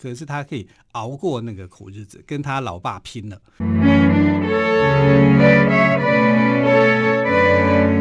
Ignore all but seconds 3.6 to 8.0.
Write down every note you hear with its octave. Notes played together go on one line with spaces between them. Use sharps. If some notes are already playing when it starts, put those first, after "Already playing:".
Already playing: F#2 E3 A3
C#4
D4
A4 C#5
D2 C#3 F#3 C#4
B4 D5
C#5 E5
B2 A3 C#4 B4 D5
A4 C#5
F#2 D3 A3 C#4 B4 D5